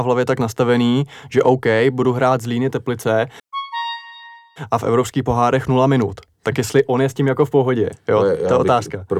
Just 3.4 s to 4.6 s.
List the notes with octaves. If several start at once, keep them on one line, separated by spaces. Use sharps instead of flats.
C#6
A#5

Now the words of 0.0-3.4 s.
v hlavě tak nastavený, že OK, budu hrát z Líny Teplice